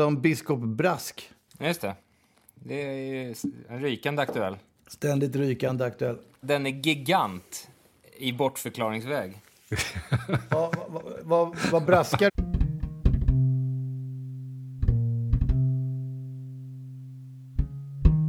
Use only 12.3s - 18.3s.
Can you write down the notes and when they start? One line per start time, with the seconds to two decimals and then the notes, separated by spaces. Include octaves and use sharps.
12.38 F3
12.54 C#3
12.61 D#3
12.83 D#3
13.05 C#3
13.13 C3
13.21 A#2
13.28 C3
14.82 A2
14.88 A#2
15.33 C3
15.41 C#3
15.49 C3
17.59 C#3
18.05 D#3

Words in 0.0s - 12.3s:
om biskop Brask. just det. Det är en rykande aktuell. Ständigt rykande aktuell. Den är gigant i bortförklaringsväg. Ja, vad, vad, vad braskar